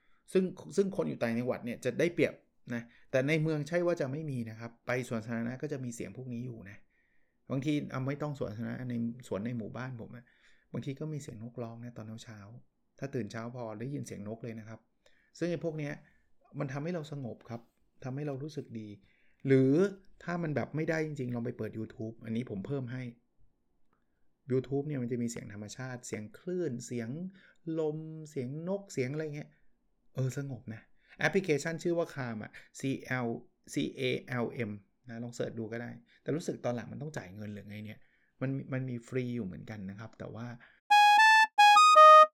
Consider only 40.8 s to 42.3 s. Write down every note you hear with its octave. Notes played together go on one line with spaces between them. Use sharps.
G#5
A5
G#5
D#6
D#5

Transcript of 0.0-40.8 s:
ซึ่งซึ่งคนอยู่ต่างจังหวัดเนี่ยจะได้เปรียบนะแต่ในเมืองใช่ว่าจะไม่มีนะครับ ไปสวนสาธารณะก็จะมีเสียงพวกนี้อยู่นะบางทีเอาไม่ต้องสวนสาธารณะในสวนในหมู่บ้านผมนะบางทีก็มีเสียงนกร้องนะตอนเช้าถ้าตื่นเช้าพอได้ยินเสียงนกเลยนะครับซึ่งไอ้พวกนี้มันทำให้เราสงบครับทำให้เรารู้สึกดีหรือ ถ้ามันแบบไม่ได้จริงๆลองไปเปิด YouTube อันนี้ผมเพิ่มให้ YouTube เนี่ยมันจะมีเสียงธรรมชาติ เสียงคลื่น เสียง ลมเสียงนก เสียงอะไรเงี้ยเออสงบนะ แอปพลิเคชันชื่อว่า Calm อะ C L C A L M นะลอง search ดูก็ได้ แต่รู้สึกตอนหลังมันต้องจ่ายเงินหรือไงเนี่ยมันมันมีฟรีอยู่เหมือนกันนะครับ แต่ว่า